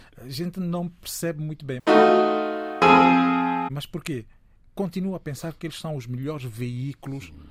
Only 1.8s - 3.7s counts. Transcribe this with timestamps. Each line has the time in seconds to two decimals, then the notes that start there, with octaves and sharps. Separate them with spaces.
1.87 A3 D#4 F4 F#4
2.82 F3 C4 G#4 G#5 E6